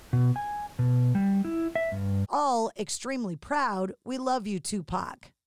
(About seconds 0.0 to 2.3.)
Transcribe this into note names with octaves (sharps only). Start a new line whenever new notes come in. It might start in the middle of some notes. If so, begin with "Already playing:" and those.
B2
G#5
B2
G3
E4
E5
G2